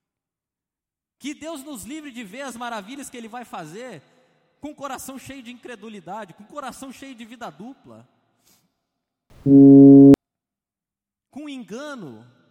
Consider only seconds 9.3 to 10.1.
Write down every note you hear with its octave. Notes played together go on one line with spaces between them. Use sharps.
C#3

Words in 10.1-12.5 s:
com engano,